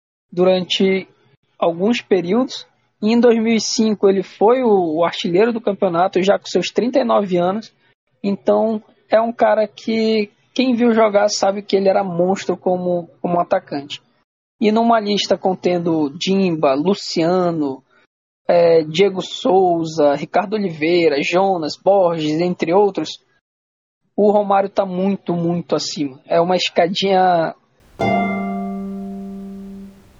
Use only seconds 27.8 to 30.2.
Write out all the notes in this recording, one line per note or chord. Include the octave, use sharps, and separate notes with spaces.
G3 F5